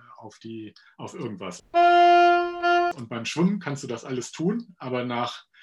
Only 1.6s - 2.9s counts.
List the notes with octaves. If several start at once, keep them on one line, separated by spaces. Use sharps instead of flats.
F4
F4